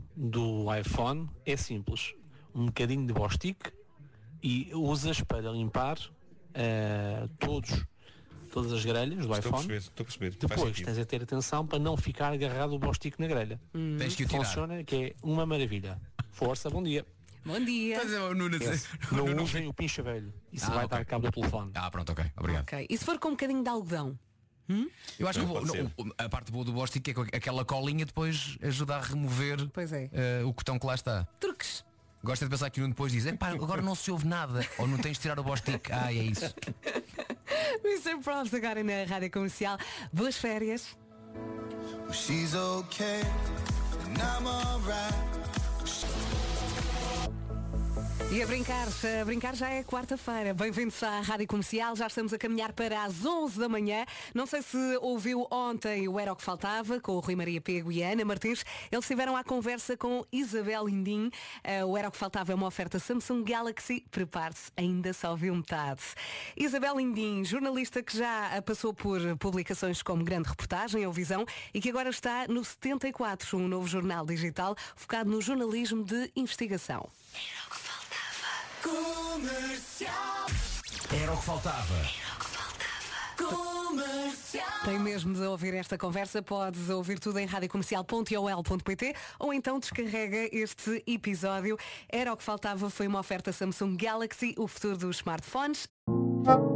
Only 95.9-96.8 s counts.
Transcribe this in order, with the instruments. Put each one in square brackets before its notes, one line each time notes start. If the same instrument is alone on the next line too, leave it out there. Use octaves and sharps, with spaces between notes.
[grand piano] A#2 F3 C4
[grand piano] C3 D#3 A3 C#4 [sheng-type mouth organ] C4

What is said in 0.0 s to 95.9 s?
do iPhone, é simples. Um bocadinho de Bostic e usas para limpar eh, todos, todas as grelhas do Estou a iPhone. perceber, estou a perceber. Depois tens a ter atenção para não ficar agarrado o Bostic na grelha. Tens que o tirar. Funciona, que é uma maravilha. Força, bom dia. Bom dia. Estás a dizer, o Nuno a o Não Nuno- usem o pincha velho. Isso Ah, vai ok. dar cabo do telefone. Ah, pronto, ok. Obrigado. Ok. E se for com um bocadinho de algodão? Eu acho que Não, o- pode no- o- a parte boa do Bostic é que aquela colinha depois ajuda a remover eh, o cotão que lá está. Truques. Gosta de pensar que o Nuno depois diz, "Epá, agora não se ouve nada, ou não tens de tirar o Bostic. Ah, é isso. Mr. Props agora na Rádio Comercial. Boas férias. She's okay, and I'm alright. E a brincar, a brincar já é quarta-feira. Bem-vindos à Rádio Comercial. Já estamos a caminhar para as 11 da manhã. Não sei se ouviu ontem o Era o que Faltava com o Rui Maria Pego e a Ana Martins. Eles estiveram à conversa com Isabel Lindim. Eh, o Era o que Faltava é uma oferta Samsung Galaxy. Prepare-se, ainda só ouviu metade. Isabel Lindim, jornalista que já passou por publicações como Grande Reportagem ou Visão e que agora está no 74, um novo jornal digital focado no jornalismo de investigação. Comercial. Era o que faltava. Comercial. Tem mesmo de ouvir esta conversa, podes ouvir tudo em radiocomercial.ol.pt ou então descarrega este episódio. Era o que faltava, foi uma oferta Samsung Galaxy, o futuro dos smartphones.